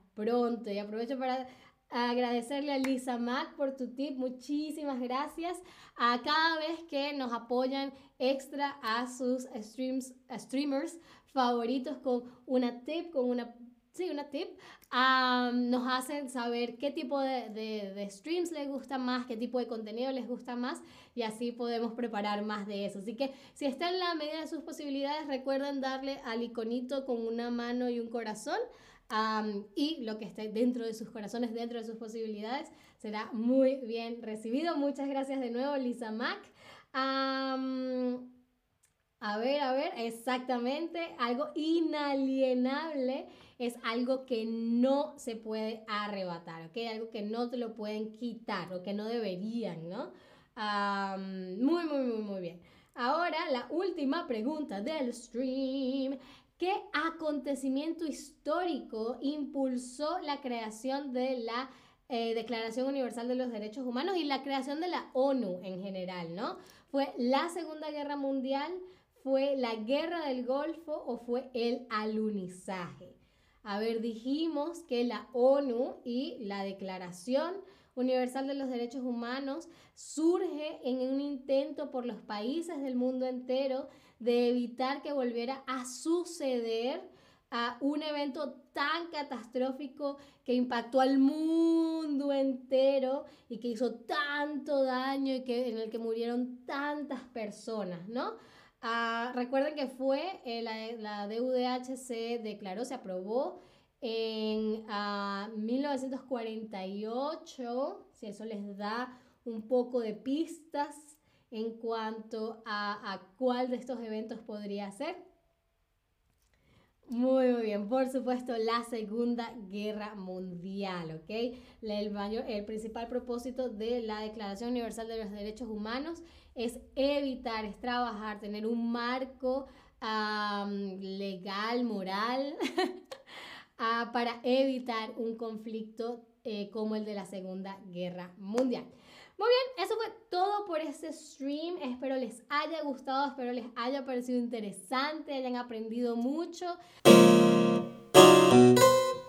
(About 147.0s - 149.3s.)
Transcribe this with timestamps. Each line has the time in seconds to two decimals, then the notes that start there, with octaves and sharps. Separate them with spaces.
147.06 C#3 F3 G#3 A#3
148.15 C#3 F#3 D4 D#4 F4 G#4
148.51 B2
148.77 B4 C5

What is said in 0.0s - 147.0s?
pronto. Y aprovecho para agradecerle a Lisa Mac por tu tip. Muchísimas gracias. A cada vez que nos apoyan extra a sus streams, streamers favoritos con una tip, con una sí, una tip, nos hacen saber qué tipo de, de, streams les gusta más, qué tipo de contenido les gusta más y así podemos preparar más de eso. Así que si está en la medida de sus posibilidades, recuerden darle al iconito con una mano y un corazón. y lo que esté dentro de sus corazones, dentro de sus posibilidades, será muy bien recibido. Muchas gracias de nuevo, Lisa Mac. A ver, a ver, exactamente, algo inalienable es algo que no se puede arrebatar, ¿ok? Algo que no te lo pueden quitar o que no deberían, ¿no? muy, muy, muy, muy bien. Ahora, la última pregunta del stream. ¿Qué acontecimiento histórico impulsó la creación de la eh, Declaración Universal de los Derechos Humanos y la creación de la ONU en general, ¿no? ¿Fue la Segunda Guerra Mundial? ¿Fue la guerra del Golfo o fue el alunizaje? A ver, dijimos que la ONU y la Declaración Universal de los Derechos Humanos surge en un intento por los países del mundo entero de evitar que volviera a suceder a un evento tan catastrófico que impactó al mundo entero y que hizo tanto daño y que, en el que murieron tantas personas, ¿no? Ah, recuerden que fue, eh, la, la, DUDH se declaró, se aprobó en 1948, ah, si eso les da un poco de pistas en cuanto a, a cuál de estos eventos podría ser. Muy, muy bien, por supuesto, la Segunda Guerra Mundial, ¿ok? El, el principal propósito de la Declaración Universal de los Derechos Humanos es evitar, es trabajar, tener un marco legal, moral, ah, para evitar un conflicto eh, como el de la Segunda Guerra Mundial. Muy bien, eso fue todo por este stream. Espero les haya gustado, espero les haya parecido interesante, hayan aprendido mucho.